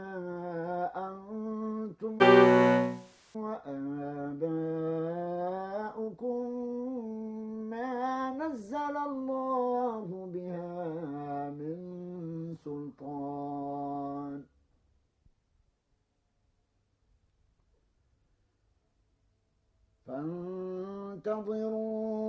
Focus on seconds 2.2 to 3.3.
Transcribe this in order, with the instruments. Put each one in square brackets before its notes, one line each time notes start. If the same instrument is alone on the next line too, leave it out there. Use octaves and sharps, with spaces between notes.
[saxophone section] B2 F#3 G4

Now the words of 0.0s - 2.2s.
أنتم